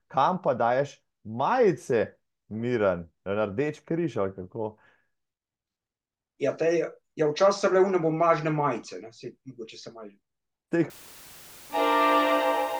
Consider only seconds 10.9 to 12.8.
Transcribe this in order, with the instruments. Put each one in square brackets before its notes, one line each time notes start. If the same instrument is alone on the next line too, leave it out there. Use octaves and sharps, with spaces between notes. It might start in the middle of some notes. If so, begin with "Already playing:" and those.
[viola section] D4 F4 A#4 [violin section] C5 A#5 [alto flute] E5 [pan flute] G#5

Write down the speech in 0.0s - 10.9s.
kam pa daješ majice, Miran, na Rdeč križ ali kako? Ja, te, ja, včasih so bile one bombažne majice, ne, saj mogoče se malo Teh